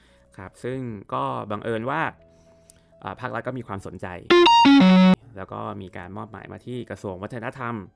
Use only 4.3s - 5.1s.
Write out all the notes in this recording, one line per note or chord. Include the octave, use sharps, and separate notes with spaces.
F4
A#5
C#4
F#3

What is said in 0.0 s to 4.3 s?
ครับซึ่งก็บังเอิญว่าอ่าภาครัฐก็มีความสนใจ